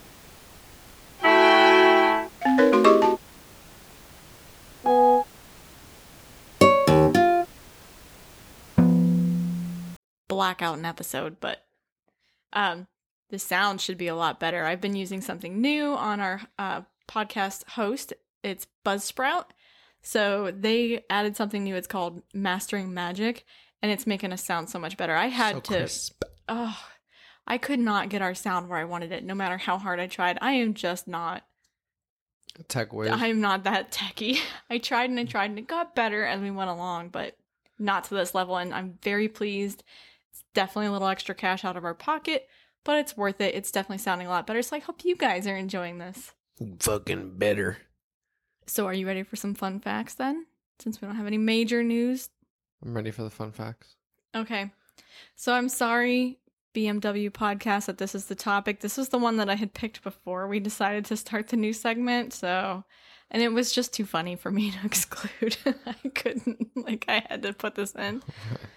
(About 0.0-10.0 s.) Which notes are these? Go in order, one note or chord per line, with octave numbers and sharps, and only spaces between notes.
A3 E4 F#4 G5 G#5
C4 F5
D#4 A#4 B4 C#5
A3 F#4 C6
E4 G4 G#4 D#5 C#6 D6
F#4 A5
B3 G#5
C#5
D#2
F4
F3 B3